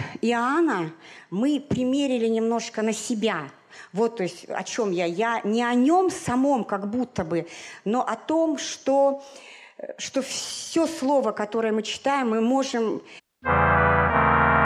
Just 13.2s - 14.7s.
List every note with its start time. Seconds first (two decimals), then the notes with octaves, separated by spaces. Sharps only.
13.45 E2 C#3 E3 G3 C5
13.77 B4
14.09 D#2 C#3 E3 A3 C4 A#4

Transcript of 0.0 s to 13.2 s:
Иоанна мы примерили немножко на себя– вот, то есть, о чем я. Я не о нем самом как будто бы, но о том, что что все слово, которое мы читаем, мы можем